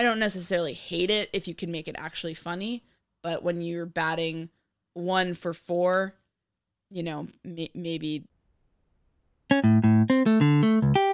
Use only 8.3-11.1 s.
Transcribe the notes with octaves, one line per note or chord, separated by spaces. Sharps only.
C#4
A2
A2
C4
A3
D3
A3
C#2
G4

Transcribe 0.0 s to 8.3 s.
don't necessarily hate it if you can make it actually funny, but when you're batting one for four, you know, may- maybe